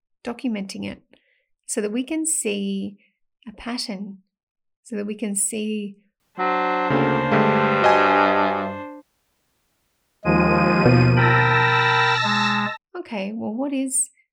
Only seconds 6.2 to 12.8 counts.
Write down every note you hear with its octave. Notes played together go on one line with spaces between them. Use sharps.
F#3 D4 C5
D2 C#3 A#3
G2 D3 G#3 A3
F#4 D#5 G#5
D#2 F3 G#3 D#7
B2
A#4 G5 A5 B5 E6 A#6
G#3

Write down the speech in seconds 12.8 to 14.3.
okay, well, what is,